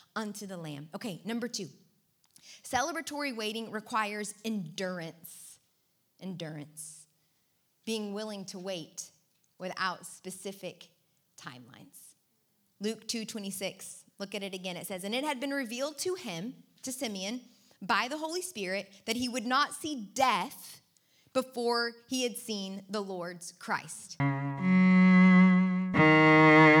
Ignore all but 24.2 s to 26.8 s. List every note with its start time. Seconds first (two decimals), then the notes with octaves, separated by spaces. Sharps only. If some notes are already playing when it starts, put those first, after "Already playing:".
Already playing: C#3
24.60 F#3
25.95 D#3